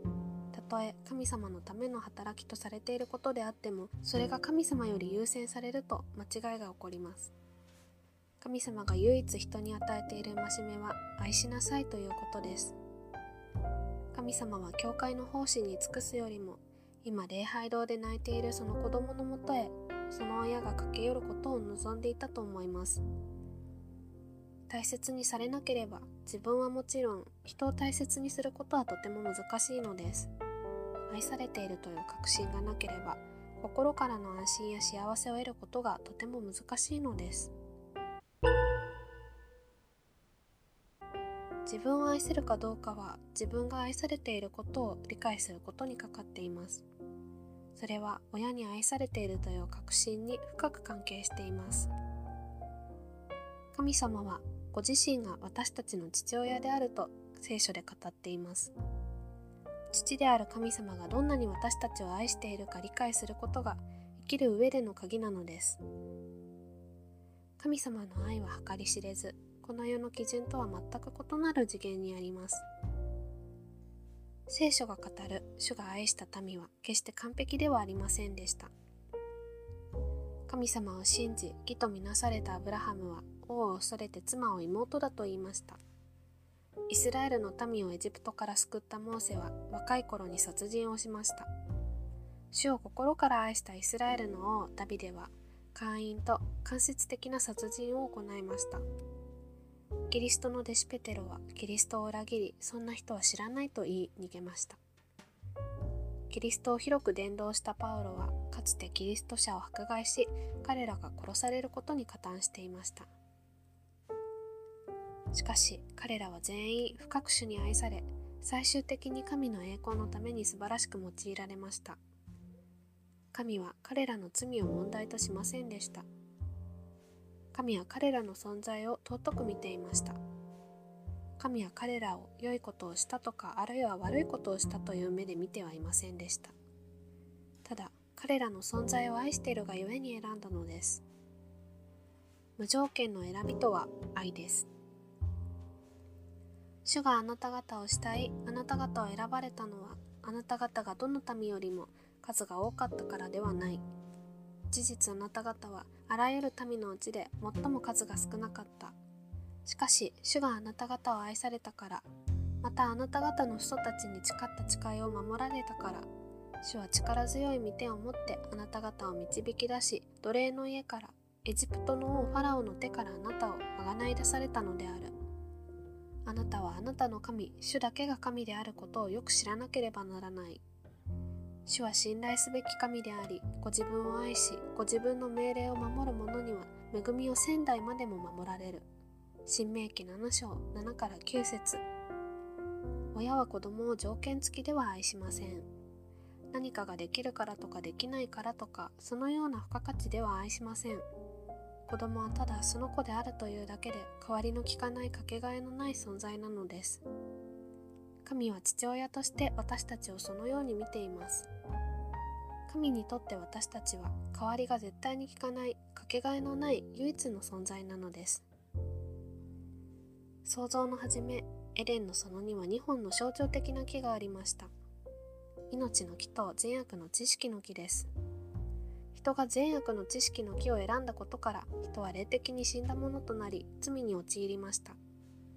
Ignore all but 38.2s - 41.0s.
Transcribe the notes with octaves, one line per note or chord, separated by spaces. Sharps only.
A#1 A#4 B4 A5 F#6 A6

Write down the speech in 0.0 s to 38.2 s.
たとえ神様のための働きとされていることであってもそれが神様より優先されると間違いが起こります。神様が唯一人に与えている戒めは愛しなさいということです。神様は教会の奉仕に尽くすよりも今礼拝堂で泣いているその子供のもとへその親が駆け寄ることを望んでいたと思います。大切にされなければ自分はもちろん人を大切にすることはとても難しいのです。愛されているという確信がなければ心からの安心や幸せを得ることがとても難しいのです。